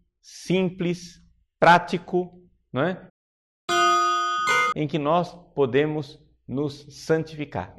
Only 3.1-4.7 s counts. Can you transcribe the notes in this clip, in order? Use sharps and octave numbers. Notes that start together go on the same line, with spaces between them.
F4 D#6 F#6 G7
A#4 B4 C6